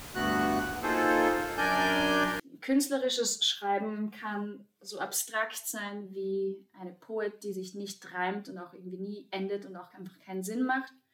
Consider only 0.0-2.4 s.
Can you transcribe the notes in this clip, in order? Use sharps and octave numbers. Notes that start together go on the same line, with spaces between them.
D2 G2 A3 B3 F#4 F#6
A#3 D#4 F4 G#4 A4 C5
F#2 D4 A#4 D5 G#5 G6